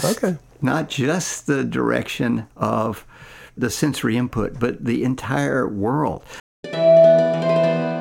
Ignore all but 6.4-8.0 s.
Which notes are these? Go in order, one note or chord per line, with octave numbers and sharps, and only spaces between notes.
D5
E3 E5
D5
B3
D5
E3
C5
B4
C5
B3 D5